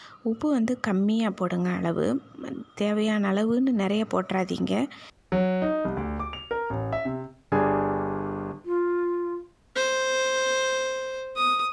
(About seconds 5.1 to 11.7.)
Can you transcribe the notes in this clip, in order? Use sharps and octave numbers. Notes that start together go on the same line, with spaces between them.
F#3
D#4
C2
D2
D6
F7
A#4
A1
E5
C3
G1 G3 D4 G#4 G#5
F4
C5
D#6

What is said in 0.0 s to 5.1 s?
உப்பு வந்து கம்மியாக போடுங்க அளவு. தேவையான அளவுன்னு நிறைய போட்டுறாதீங்க.